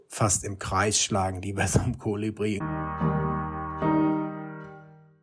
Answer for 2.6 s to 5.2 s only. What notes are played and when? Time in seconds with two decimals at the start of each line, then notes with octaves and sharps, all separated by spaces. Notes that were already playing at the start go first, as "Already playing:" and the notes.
Already playing: D#2 D#3 G3 D#4
3.01 D#2 D#3 G3
3.82 D#3 G3 D#4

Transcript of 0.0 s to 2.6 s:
fast im Kreis schlagen, die bei so einem Kolibri